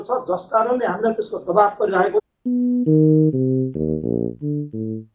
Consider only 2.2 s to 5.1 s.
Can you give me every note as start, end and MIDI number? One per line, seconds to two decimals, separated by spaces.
2.46 2.86 59
2.86 3.28 51
3.33 3.66 48
3.75 3.97 39
4.03 4.27 34
4.42 4.63 50
4.73 4.97 45